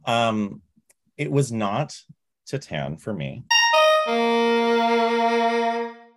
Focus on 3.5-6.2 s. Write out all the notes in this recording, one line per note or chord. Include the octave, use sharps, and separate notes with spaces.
A#5
D#5
A#3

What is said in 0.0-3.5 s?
Um, it was not Titane for me.